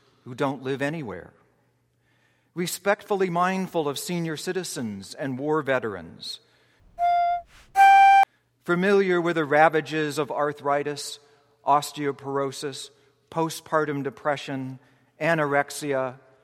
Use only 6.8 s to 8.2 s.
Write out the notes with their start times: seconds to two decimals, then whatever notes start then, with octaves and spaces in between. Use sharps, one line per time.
6.99 F5
7.77 G5